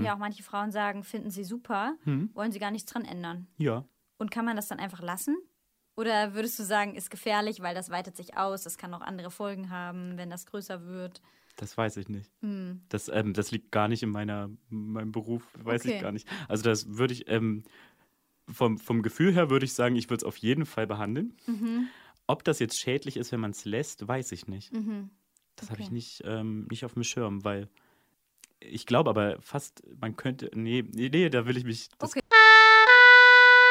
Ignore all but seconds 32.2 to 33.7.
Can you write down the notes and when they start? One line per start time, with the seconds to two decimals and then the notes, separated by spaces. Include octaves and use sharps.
32.33 A4
32.87 B4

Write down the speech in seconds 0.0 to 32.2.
ja auch manche Frauen sagen, finden sie super, mhm. wollen sie gar nichts dran ändern. Ja. Und kann man das dann einfach lassen? Oder würdest du sagen, ist gefährlich, weil das weitet sich aus, das kann auch andere Folgen haben, wenn das größer wird? Das weiß ich nicht. Hm. Das, ähm, das liegt gar nicht in meiner, meinem Beruf, weiß okay. ich gar nicht. Also das würde ich, ähm, vom, vom Gefühl her würde ich sagen, ich würde es auf jeden Fall behandeln. Mhm. Ob das jetzt schädlich ist, wenn man es lässt, weiß ich nicht. Mhm. Das okay. habe ich nicht, ähm, nicht auf dem Schirm, weil ich glaube aber fast, man könnte. Nee, nee, da will ich mich. Das okay.